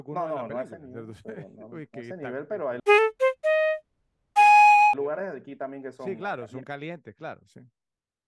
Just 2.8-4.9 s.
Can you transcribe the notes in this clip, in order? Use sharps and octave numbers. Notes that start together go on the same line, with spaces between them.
G#4
A4
C5
D#5
G#5